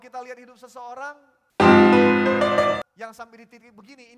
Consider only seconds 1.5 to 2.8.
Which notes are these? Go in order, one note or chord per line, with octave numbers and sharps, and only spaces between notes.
G#2 F3 C4 G4
B4
C5
D5
D5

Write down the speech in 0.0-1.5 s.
kita lihat hidup seseorang